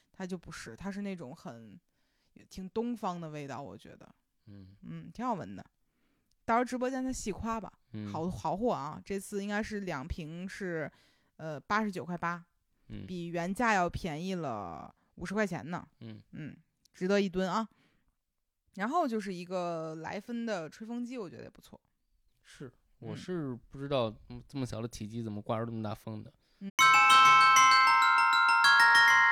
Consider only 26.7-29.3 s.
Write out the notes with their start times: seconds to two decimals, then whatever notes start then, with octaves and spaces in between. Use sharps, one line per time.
26.79 C6 E6 G6 C#7
26.94 G#5 E7
27.10 C6 E6 G6 G7
27.25 C6 C#7
27.41 G6
27.56 C6 C7
27.71 G6
27.87 A#5
28.02 F6
28.18 A#5
28.33 F6
28.49 A#5
28.64 C#6 F6 G#6
28.80 A#5 A#6
28.95 C#6 F6 A#6
29.08 C6 C7